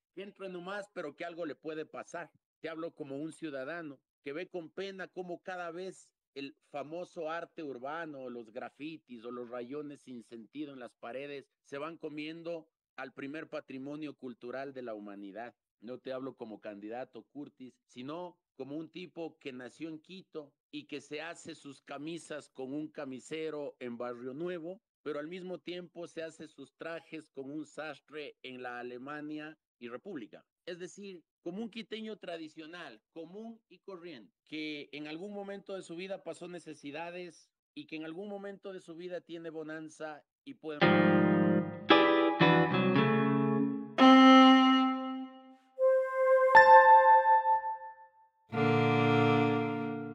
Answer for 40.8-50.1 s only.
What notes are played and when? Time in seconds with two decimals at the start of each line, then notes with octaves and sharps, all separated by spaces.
40.82 G#2 D#3 F3 G3
41.90 E4 G4 G#4 B4 D5
42.40 F2 E3 D4 F#4 B4
42.71 C2 F#3
42.96 C#3 A3
43.98 C4
45.78 C5
46.55 A5 A6
48.52 A#2 D3 A#3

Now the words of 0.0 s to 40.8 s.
Que entre nomás, pero que algo le puede pasar. Te hablo como un ciudadano que ve con pena cómo cada vez el famoso arte urbano, los grafitis o los rayones sin sentido en las paredes se van comiendo al primer patrimonio cultural de la humanidad. No te hablo como candidato Curtis, sino como un tipo que nació en Quito y que se hace sus camisas con un camisero en Barrio Nuevo, pero al mismo tiempo se hace sus trajes con un sastre en la Alemania y República. Es decir, como un quiteño tradicional, común y corriente, que en algún momento de su vida pasó necesidades y que en algún momento de su vida tiene bonanza y puede